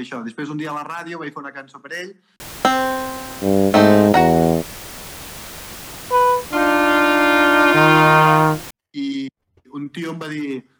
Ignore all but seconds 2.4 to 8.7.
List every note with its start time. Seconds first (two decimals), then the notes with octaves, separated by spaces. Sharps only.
2.65 C4
3.42 G2
3.74 G#2 A3 C4 D#4
4.14 E2 F#4 F#5 A#5
6.12 B4
6.53 D4 D#4 F4
7.74 D#3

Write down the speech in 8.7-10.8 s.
i un tio em va dir